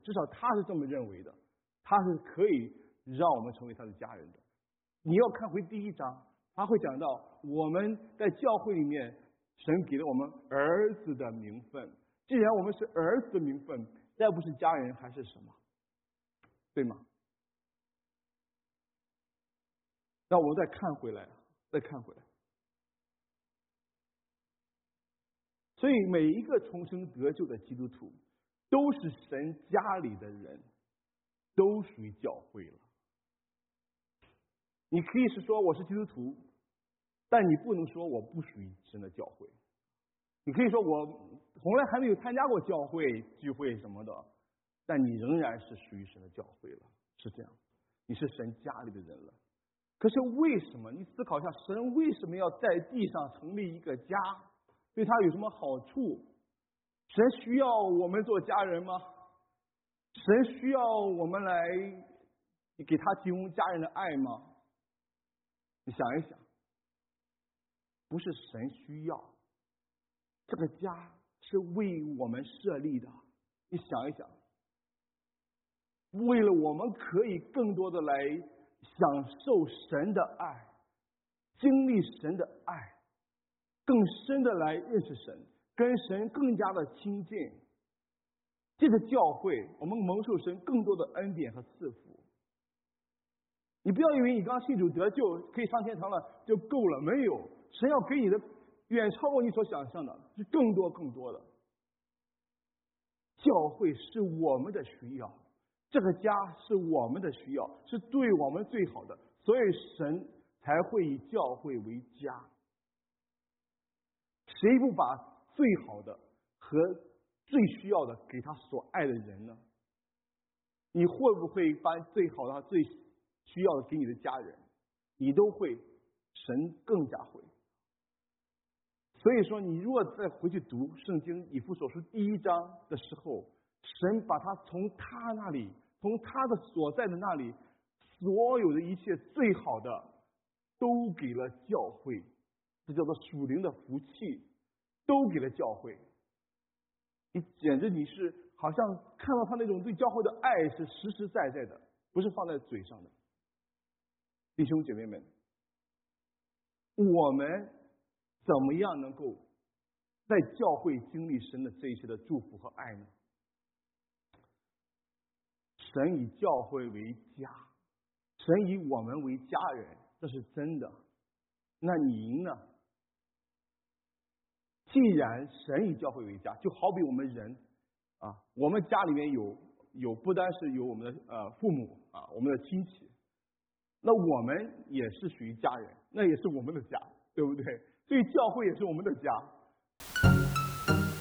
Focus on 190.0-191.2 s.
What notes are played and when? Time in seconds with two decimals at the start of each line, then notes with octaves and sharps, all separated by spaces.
190.16 F#6
190.23 G#1 F#2 C#3 F#3 F6
190.56 E6
190.88 F#2 D#3 G3 F6